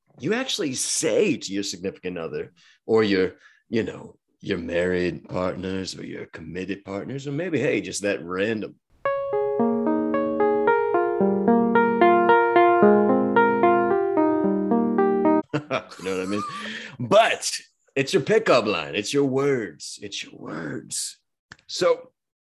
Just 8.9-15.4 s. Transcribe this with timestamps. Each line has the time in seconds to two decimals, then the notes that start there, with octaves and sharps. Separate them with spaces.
9.05 C#5
9.33 G#4
9.60 A#3
9.87 D#4
10.14 C#5
10.40 G#4
10.67 A#4
10.94 F4
11.21 G3
11.48 A#3
11.75 A#4
12.01 F4
12.29 A#4
12.56 F4
12.82 G#3
13.09 C4
13.36 A#4
13.63 F4
13.91 G4
14.17 D#4
14.44 G3
14.71 A#3
14.98 G4
15.25 D#4